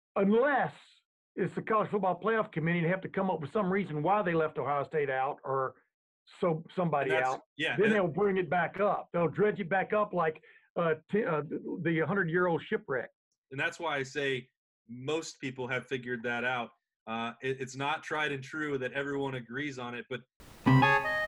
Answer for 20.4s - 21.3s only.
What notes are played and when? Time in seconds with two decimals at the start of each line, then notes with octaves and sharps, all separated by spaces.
20.66 C#2 C3 B5
20.82 G#4 C#5 G#5 A5
21.04 D#5